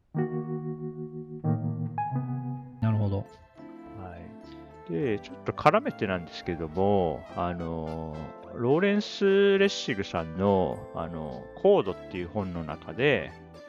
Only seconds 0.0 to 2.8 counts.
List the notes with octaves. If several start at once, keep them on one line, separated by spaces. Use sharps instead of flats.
D#3 A#3 F#4
A2 D#3 A#3
G#5
C3 B3